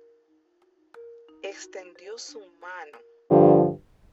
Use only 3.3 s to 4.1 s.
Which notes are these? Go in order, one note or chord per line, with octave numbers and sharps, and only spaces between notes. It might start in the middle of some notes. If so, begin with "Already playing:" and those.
Already playing: G2 D3 F3